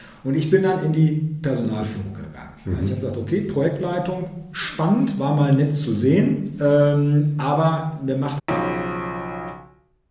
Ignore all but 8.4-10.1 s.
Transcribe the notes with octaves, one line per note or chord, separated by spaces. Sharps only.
B1 C#3 F3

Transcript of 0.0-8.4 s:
Und ich bin dann in die Personalführung gegangen. Mhm. Ich habe gesagt, okay, Projektleitung, spannend, war mal nett zu sehen, ähm, aber mir macht